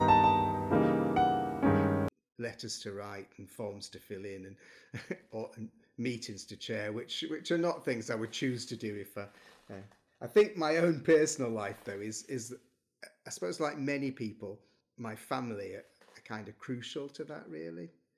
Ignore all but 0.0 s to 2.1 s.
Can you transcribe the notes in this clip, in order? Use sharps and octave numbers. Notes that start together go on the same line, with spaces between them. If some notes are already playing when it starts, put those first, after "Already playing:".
Already playing: G2 D#3 G3 B3 D#4 A#5
A5
A5
C#3 E3 G3 A#3 D#4
F#5
G2 D#3 G#3 C#4